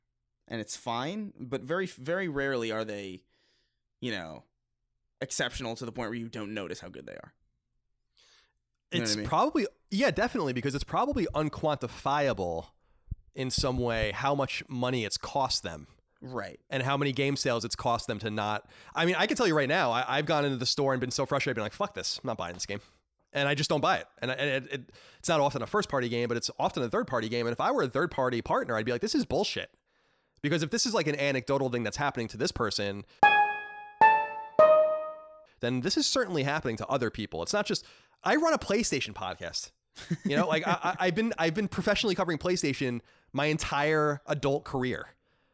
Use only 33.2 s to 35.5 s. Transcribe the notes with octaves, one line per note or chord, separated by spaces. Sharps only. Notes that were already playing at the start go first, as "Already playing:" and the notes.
G#5
A5
D#5